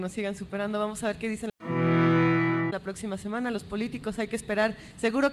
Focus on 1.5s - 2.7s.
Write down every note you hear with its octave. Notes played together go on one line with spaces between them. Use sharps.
B2 E3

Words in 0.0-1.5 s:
nos sigan superando. Vamos a ver qué dicen